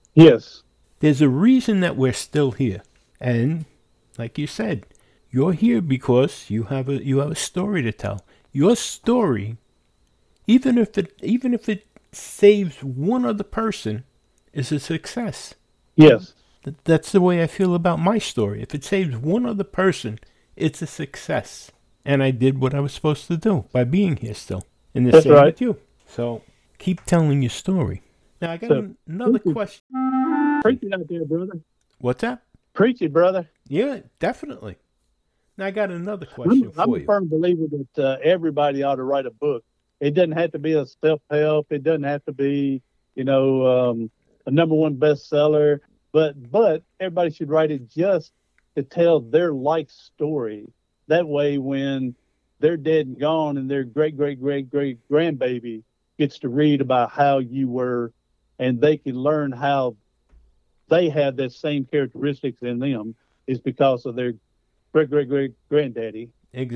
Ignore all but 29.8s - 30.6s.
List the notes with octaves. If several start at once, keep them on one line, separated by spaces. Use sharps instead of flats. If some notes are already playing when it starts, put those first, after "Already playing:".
C4
C4
E4
D4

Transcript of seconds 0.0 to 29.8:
Yes, There's a reason that we're still here, and like you said, you're here because you have a you have a story to tell. Your story, even if it even if it saves one other person, is a success. yes, Th- That's the way I feel about my story. If it saves one other person, it's a success. And I did what I was supposed to do by being here still. And the That's same right. with you. So keep telling your story. Now I got So, an- another preach question.